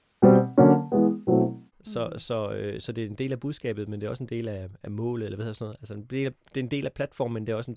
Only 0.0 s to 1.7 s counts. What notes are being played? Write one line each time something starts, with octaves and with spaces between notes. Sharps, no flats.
B2 G3 C4
D3 F#3 A#3 C#4
E3 G#3 B3
B2 F#3 A3 C4 E4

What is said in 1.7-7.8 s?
Så, Mhm. så, øh, så det er en del af budskabet, men det er også en del af, af målet, eller hvad hedder sådan noget. Altså en del af, det er en del af platformen, men det er også en